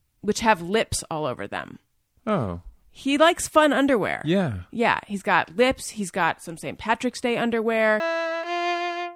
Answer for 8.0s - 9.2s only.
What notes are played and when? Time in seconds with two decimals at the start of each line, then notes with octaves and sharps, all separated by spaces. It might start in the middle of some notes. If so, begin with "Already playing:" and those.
Already playing: E4
8.45 F4